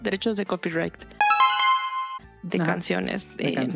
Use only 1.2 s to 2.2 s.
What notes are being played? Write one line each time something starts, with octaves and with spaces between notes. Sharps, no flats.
G#5
E6
C6
F#6
C6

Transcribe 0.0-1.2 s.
Derechos de copyright.